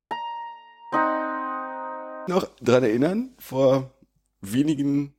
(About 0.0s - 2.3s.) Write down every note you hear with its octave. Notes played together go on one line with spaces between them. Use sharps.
A#5
C4 D#4 F#5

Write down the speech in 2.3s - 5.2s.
noch dran erinnern, vor wenigen,